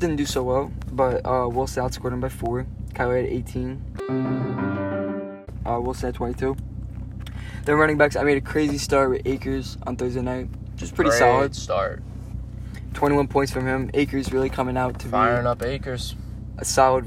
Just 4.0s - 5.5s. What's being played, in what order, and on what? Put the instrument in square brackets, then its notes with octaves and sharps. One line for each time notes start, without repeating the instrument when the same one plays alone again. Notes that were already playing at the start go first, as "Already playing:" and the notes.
Already playing: [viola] G4
[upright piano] C3
E1
E1
G2
D4
G3
G3